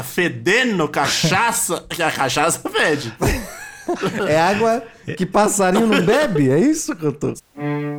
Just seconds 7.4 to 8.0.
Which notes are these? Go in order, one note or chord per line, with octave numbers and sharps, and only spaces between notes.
D3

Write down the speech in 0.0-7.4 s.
Fedendo cachaça. Que a cachaça fede. É água que passarinho não bebe? É isso que eu tô.